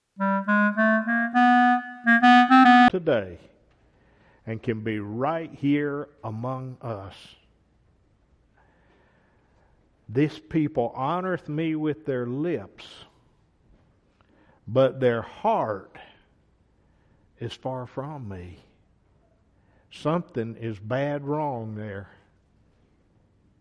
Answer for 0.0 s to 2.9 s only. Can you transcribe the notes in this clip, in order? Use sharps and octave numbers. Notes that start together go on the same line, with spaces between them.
G3
G#3
A3
A#3
B3
A#3
B3
C4
B3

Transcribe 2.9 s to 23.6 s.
today and can be right here among us. This people honoreth me with their lips, but their heart is far from me. Something is bad wrong there.